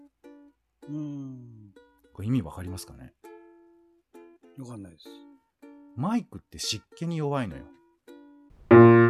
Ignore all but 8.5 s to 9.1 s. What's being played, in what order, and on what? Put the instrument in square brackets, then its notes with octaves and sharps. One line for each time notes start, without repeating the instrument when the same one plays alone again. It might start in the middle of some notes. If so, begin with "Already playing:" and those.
[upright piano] A#2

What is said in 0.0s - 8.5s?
うーん。これ意味わかりますかね？わかんないです。マイクって湿気に弱いのよ。